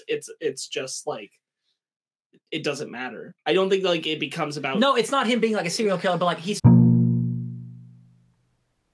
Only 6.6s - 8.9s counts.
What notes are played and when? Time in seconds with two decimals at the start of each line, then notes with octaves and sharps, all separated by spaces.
6.64 B2 F3 A#3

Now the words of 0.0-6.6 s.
It's. It's just like. It doesn't matter. I don't think like it becomes about. No, it's not him being like a serial killer, but like he's